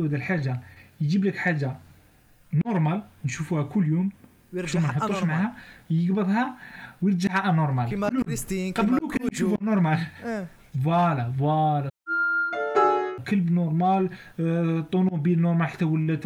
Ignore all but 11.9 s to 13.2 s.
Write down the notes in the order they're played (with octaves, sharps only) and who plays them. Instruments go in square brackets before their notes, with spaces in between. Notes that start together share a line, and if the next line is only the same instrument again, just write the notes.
[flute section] E4 F6
[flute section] A4 D5 [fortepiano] F5
[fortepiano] F#4 G#4 E6